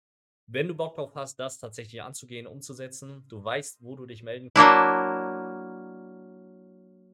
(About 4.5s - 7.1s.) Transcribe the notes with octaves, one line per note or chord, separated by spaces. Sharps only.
F#3 A#3 D4 E4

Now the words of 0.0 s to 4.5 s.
Wenn du Bock drauf hast, das tatsächlich anzugehen, umzusetzen, du weißt, wo du dich melden